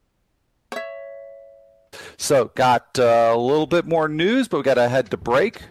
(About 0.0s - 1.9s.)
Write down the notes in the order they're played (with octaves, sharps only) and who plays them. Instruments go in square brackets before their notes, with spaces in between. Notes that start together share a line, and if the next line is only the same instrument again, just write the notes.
[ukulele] C#5 E5